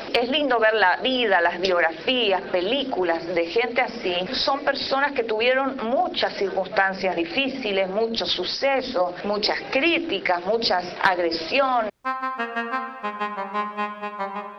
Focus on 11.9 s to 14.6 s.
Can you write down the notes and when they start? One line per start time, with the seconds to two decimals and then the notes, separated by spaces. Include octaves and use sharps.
12.05 C4
12.22 C4
12.38 A#3
12.55 A#3
12.72 C4
13.04 G#3
13.20 G#3
13.37 G3
13.54 G#3
13.77 G#3
14.02 G#3
14.19 G3
14.35 G#3